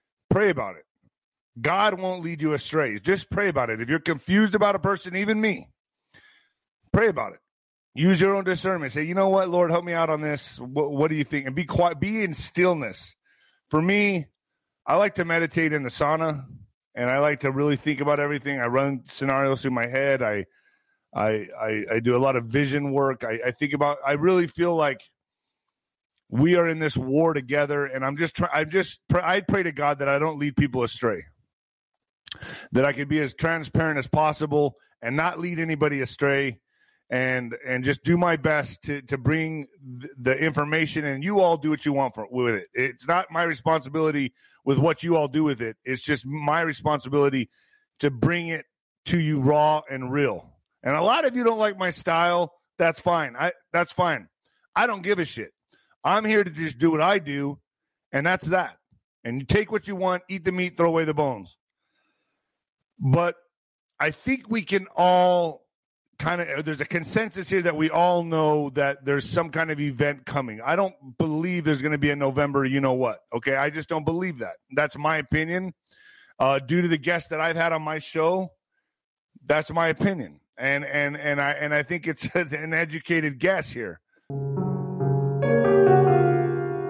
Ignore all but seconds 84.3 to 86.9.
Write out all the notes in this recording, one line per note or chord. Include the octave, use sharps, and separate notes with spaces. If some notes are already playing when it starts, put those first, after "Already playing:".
Already playing: C#3
F#3
C#3
A#3 C#5
G4
C#3 F#4
F4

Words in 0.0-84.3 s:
pray about it. God won't lead you astray. Just pray about it. If you're confused about a person, even me, pray about it. Use your own discernment. Say, you know what, Lord, help me out on this. What, what do you think? And be quiet. Be in stillness. For me, I like to meditate in the sauna, and I like to really think about everything. I run scenarios through my head. I, I, I, I do a lot of vision work. I, I think about. I really feel like we are in this war together, and I'm just trying. I'm just. I pray to God that I don't lead people astray. That I can be as transparent as possible and not lead anybody astray and and just do my best to to bring the information and you all do what you want for, with it. It's not my responsibility with what you all do with it. It's just my responsibility to bring it to you raw and real. And a lot of you don't like my style. That's fine. I that's fine. I don't give a shit. I'm here to just do what i do and that's that. And you take what you want eat the meat throw away the bones. But i think we can all kind of there's a consensus here that we all know that there's some kind of event coming. I don't believe there's going to be a November, you know what? Okay, I just don't believe that. That's my opinion. Uh, due to the guests that I've had on my show, that's my opinion, and and and I and I think it's an educated guess here.